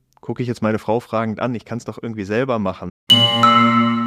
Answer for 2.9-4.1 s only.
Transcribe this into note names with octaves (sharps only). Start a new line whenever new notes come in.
A#2 F#7
E6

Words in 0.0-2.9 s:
gucke ich jetzt meine Frau fragend an? Ich kann es doch irgendwie selber machen.